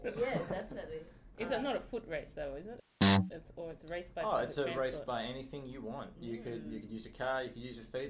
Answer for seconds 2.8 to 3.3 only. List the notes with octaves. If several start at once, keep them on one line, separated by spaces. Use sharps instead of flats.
G2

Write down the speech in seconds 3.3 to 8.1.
It's or it's a race by Oh, it's a race by anything you want. You could you Mm. could use a car, you could use your feet.